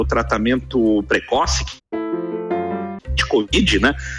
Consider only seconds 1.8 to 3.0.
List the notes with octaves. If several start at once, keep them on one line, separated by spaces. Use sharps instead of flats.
A3 E4
F3
A3
F#2 F4
G3